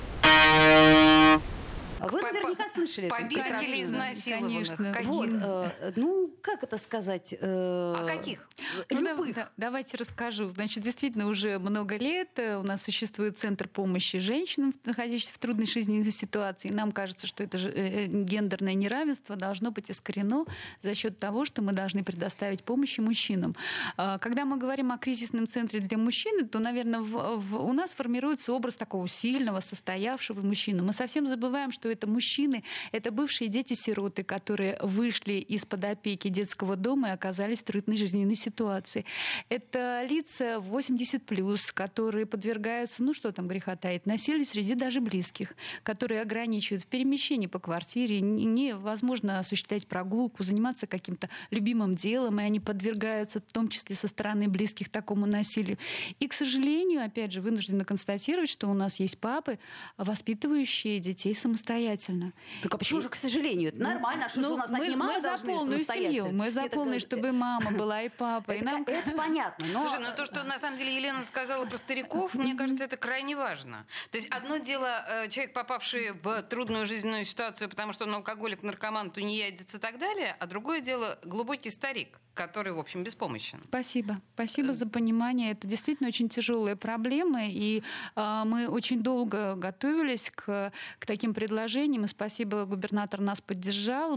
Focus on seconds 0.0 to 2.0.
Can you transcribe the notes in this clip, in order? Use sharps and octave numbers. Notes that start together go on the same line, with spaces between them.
D#3 D#4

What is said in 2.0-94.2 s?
Вы наверняка слышали. Побитых или изнасилованных. Конечно. Вот, э, ну, как это сказать? Э, а каких? Ну, Любых. Да, давайте расскажу. Значит, действительно, уже много лет э, у нас существует Центр помощи женщинам, находящимся в трудной жизненной ситуации. И нам кажется, что это же э, гендерное неравенство должно быть искорено за счет того, что мы должны предоставить помощь мужчинам. А, когда мы говорим о кризисном центре для мужчины, то, наверное, в, в, у нас формируется образ такого сильного, состоявшего мужчины. Мы совсем забываем, что это мужчины, это бывшие дети-сироты, которые вышли из-под опеки детского дома и оказались в трудной жизненной ситуации. Это лица 80 плюс, которые подвергаются, ну что там греха таит, насилию среди даже близких, которые ограничивают в перемещении по квартире, невозможно осуществлять прогулку, заниматься каким-то любимым делом, и они подвергаются, в том числе со стороны близких, такому насилию. И, к сожалению, опять же, вынуждены констатировать, что у нас есть папы, воспитывающие детей самостоятельно. Так а почему и... же, к сожалению? Это ну, нормально, что ну, же у нас мы, мы за полную семью, мы за полную, чтобы мама была и папа. Это, и нам... это понятно. Но... Слушай, но то, что на самом деле Елена сказала про стариков, мне кажется, это крайне важно. То есть одно дело, э, человек, попавший в трудную жизненную ситуацию, потому что он алкоголик, наркоман, тунеядец и так далее, а другое дело глубокий старик который, в общем, беспомощен. Спасибо. Спасибо за понимание. Это действительно очень тяжелые проблемы, и э, мы очень долго готовились к, к таким предложениям, и спасибо, губернатор нас поддержал.